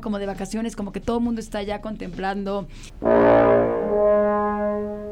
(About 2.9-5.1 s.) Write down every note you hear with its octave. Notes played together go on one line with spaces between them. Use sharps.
A#1
G#3